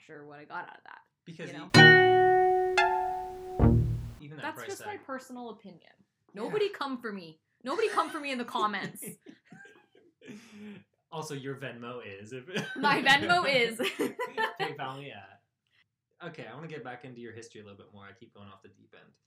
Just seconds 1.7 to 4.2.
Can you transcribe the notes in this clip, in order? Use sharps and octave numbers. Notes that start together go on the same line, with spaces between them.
A#2 D#3 F#4 G5
F5 G#5 A5
A1 D#2 A#2